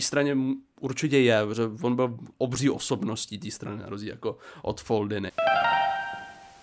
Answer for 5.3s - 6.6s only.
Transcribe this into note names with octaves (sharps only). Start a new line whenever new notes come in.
E5
G5
F5
A#5
G5